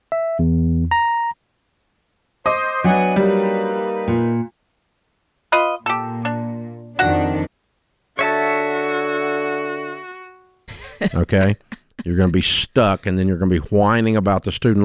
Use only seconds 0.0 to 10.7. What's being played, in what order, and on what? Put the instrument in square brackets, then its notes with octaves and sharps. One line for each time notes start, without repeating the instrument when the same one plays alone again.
[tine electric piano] E5
E2
A#5
[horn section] C5 [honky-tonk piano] D#5 D6 D#6
[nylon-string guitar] F#3 D4 [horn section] B3 F#5 G#5
[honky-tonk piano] G3 [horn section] A#3 D#4 B4
[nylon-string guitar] A#2
[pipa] F4 B4 D#5
[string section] A#2 [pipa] G4 A4
[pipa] D4
[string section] F2 D#3 D4 [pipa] F#4 F#5
[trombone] D3 [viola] F#4 [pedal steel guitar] C#5 E5 A5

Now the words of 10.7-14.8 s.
Okay? You're going to be stuck, and then you're going to be whining about the student